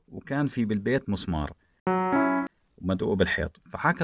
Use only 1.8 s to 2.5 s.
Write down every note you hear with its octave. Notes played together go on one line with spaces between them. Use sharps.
F#3
C#4 E4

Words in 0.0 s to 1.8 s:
وكان في بالبيت مسمار